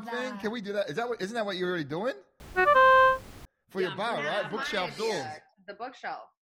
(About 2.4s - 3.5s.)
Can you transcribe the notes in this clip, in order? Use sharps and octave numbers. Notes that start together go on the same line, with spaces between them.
F#4
D5
C5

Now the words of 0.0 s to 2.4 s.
love thing. Can we do that? Is that what? Isn't that what you're already doing